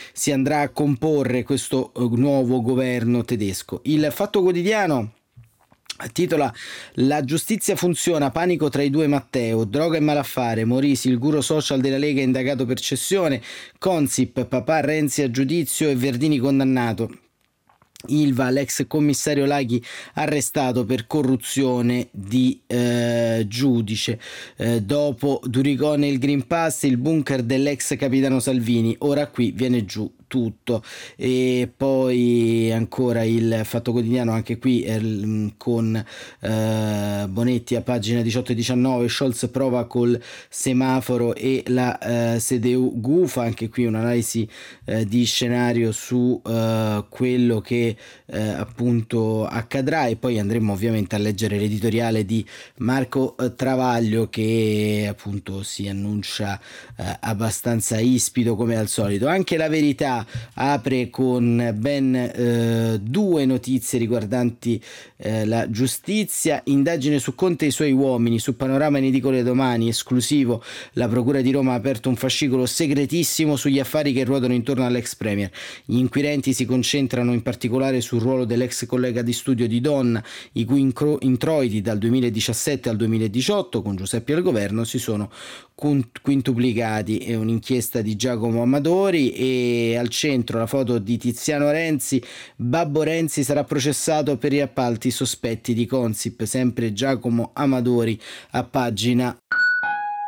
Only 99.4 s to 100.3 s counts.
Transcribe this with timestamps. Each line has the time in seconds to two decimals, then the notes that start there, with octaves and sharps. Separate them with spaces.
99.52 F#6
99.83 G#5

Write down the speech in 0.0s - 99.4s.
si andrà a comporre questo eh, nuovo governo tedesco. Il Fatto Quotidiano Titola La giustizia funziona, panico tra i due Matteo, droga e malaffare, Morisi, il guru social della Lega indagato per cessione, Consip, papà Renzi a giudizio e Verdini condannato. Ilva, l'ex commissario Laghi, arrestato per corruzione di eh, giudice. Eh, dopo Duricone il Green Pass, il bunker dell'ex capitano Salvini. Ora qui viene giù tutto. E poi ancora il Fatto Quotidiano anche qui eh, con eh, Bonetti a pagina 18 e 19 Scholz prova col semaforo e la eh, CDU gufa. Anche qui un'analisi eh, di scenario su eh, quello che eh, appunto accadrà. E poi andremo ovviamente a leggere l'editoriale di Marco Travaglio che appunto si annuncia abbastanza ispido come al solito. Anche la verità apre con ben eh, due notizie riguardanti eh, la giustizia, indagine su Conte e i suoi uomini, su Panorama in edicole domani, esclusivo, la Procura di Roma ha aperto un fascicolo segretissimo sugli affari che ruotano intorno all'ex Premier. Gli inquirenti si concentrano in particolare sul ruolo dell'ex collega di studio di Donna, i cui introiti dal 2017 al 2018 con Giuseppe al governo si sono quintuplicati. È un'inchiesta di Giacomo Amadori e al centro la foto di Tiziano Renzi. Babbo Renzi sarà processato per gli appalti sospetti di Consip, sempre Giacomo Amadori a pagina